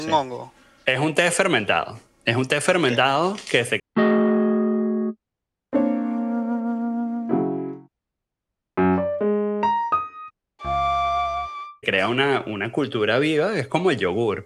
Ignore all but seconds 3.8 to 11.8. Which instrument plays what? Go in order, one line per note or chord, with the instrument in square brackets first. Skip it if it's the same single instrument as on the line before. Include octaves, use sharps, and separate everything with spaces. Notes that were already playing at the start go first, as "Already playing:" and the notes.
[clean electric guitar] A3 F#4 G#4 D#5
[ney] A#3 [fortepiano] C4 D4 C#5
[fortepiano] C#3 F#3 E4
[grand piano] F#2
D5
G#3
A#5
D#6
[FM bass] C#2 [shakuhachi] F5 [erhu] D6